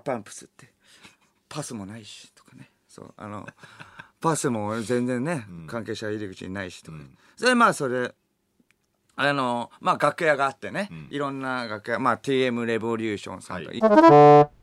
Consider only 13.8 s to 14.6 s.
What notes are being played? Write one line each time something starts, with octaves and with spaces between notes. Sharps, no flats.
A3
G#3
D#4
E4
D3